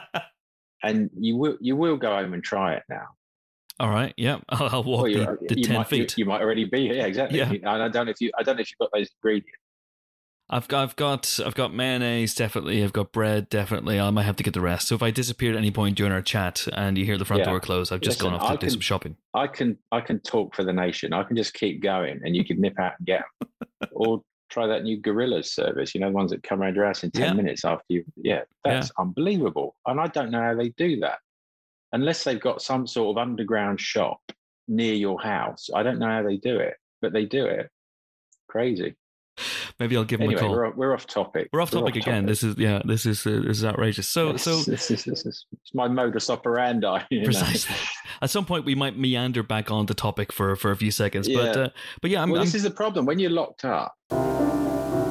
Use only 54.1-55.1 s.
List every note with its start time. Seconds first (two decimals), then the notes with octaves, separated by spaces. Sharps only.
54.11 C2 C3 D#3 D#4 F4
54.38 D4 E4
54.65 D4 E4
54.92 C3 D#3 E4 F#4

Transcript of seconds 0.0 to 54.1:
and you will you will go home and try it now. All right. Yeah. I'll, I'll walk Well, you, the, the you ten might, feet. You, might already be here. Yeah, exactly. Yeah. And I don't know if you I don't know if you've got those ingredients. I've got, I've got, I've got mayonnaise definitely. I've got bread definitely. I might have to get the rest. So if I disappear at any point during our chat and you hear the front Yeah. door close, I've just Listen, gone off to I do can- some shopping. I can I can talk for the nation. I can just keep going, and you can nip out and get or try that new Gorillas service. You know, the ones that come around your house in ten Yeah. minutes after you. Yeah, that's unbelievable, and I don't know how they do that unless they've got some sort of underground shop near your house. I don't know how they do it, but they do it. Crazy. Maybe I'll give him Anyway, a call. we're, we're off topic. We're off topic again. This is yeah. This is uh, this is outrageous. So This- so this is, this is it's my modus operandi. you know. precisely. At some point, we might meander back on the topic for for a few seconds. But Yeah. uh, but yeah, I'm, well, I'm this is the problem when you're locked up.